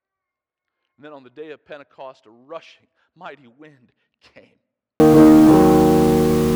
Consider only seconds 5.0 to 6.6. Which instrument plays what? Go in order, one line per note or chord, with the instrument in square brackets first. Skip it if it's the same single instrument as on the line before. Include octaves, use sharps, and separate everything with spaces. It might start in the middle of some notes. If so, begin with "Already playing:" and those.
Already playing: [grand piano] D#3 A#3 D#4
D#3 A#3 D#4
D#2 D#3 F#3